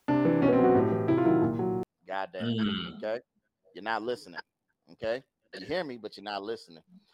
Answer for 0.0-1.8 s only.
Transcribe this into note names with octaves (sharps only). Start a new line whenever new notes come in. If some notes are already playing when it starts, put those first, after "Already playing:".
C3 D4
E3
B2 C#4
B3
C4
F#3 F#4
A2 G4
E3
C3 E4
F4
D#3 F#3 E4
A#2
F#3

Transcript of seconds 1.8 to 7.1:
God damn. Mm. Okay, you're not listening. Okay, you hear me, but you're not listening.